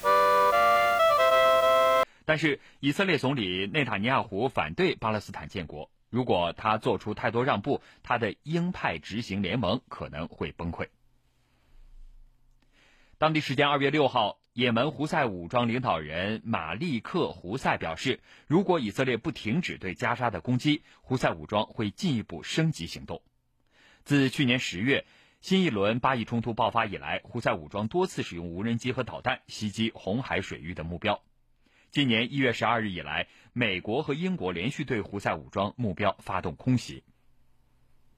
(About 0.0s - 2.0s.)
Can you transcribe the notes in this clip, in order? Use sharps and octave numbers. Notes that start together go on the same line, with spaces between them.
B4 D5
D5 F5
E5
D5
C5 E5
C5 E5
C5 E5